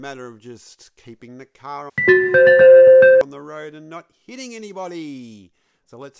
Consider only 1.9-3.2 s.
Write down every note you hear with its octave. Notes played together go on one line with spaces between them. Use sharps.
B6
F#4 A6
C5 G6
A6
C5 G6
C5
G6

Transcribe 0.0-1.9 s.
matter of just keeping the car